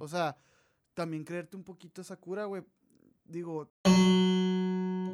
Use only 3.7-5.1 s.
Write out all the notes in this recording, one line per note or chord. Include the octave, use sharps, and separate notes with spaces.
F#3